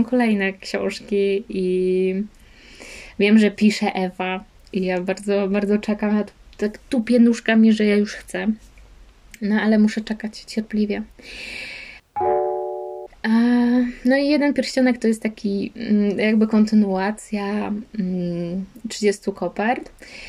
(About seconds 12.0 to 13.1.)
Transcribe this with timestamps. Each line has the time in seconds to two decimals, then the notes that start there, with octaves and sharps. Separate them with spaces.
12.16 G#5
12.20 F#4 A4 D5 F#5